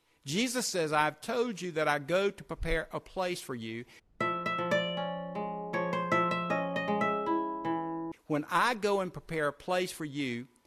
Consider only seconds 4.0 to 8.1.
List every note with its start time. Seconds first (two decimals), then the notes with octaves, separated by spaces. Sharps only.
4.20 F3 E5
4.46 E5
4.58 F3
4.71 D5
4.97 C#4
5.35 G#3
5.73 F3 C#5
5.93 C5
6.12 F3 E5
6.31 E5
6.50 C#4 D#5
6.76 D#5
6.88 G#3
7.01 E5
7.26 E4
7.65 E3